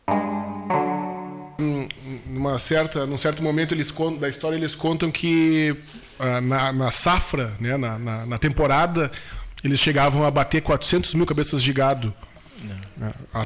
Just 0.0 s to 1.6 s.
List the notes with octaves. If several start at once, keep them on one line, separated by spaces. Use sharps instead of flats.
G2 G#3
D3 F#3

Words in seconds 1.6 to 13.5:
hum, numa certa, num certo momento eles contam, da história eles contam que ah, na, na safra, né, na, na, na temporada, eles chegavam a bater 400 mil cabeças de gado. né? A